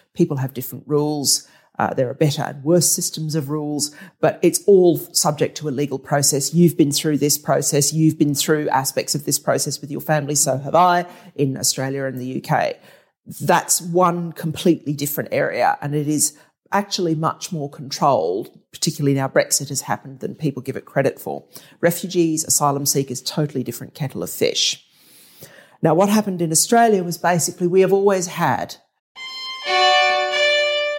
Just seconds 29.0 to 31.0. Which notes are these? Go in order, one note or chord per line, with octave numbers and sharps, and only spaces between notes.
C6
F#4 D5
D5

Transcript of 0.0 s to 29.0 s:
People have different rules. Uh, there are better and worse systems of rules, but it's all subject to a legal process. You've been through this process. You've been through aspects of this process with your family. So have I in Australia and the UK. That's one completely different area. And it is actually much more controlled, particularly now Brexit has happened, than people give it credit for. Refugees, asylum seekers, totally different kettle of fish. Now, what happened in Australia was basically we have always had